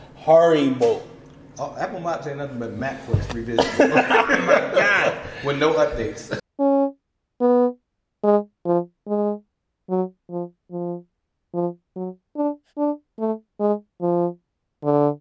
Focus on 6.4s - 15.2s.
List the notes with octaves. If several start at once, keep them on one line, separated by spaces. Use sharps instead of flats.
C#4
B3
G#3
F3
G#3
F#3
F3
F3
F3
F#3
D4
D4
A3
G#3
F3
D3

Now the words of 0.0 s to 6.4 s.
horrible. Oh, Apple Maps ain't nothing but map for its my God. With no updates.